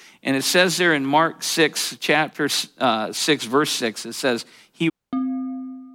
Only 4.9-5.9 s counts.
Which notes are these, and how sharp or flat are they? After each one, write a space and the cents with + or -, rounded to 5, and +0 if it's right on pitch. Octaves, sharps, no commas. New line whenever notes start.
C4 -15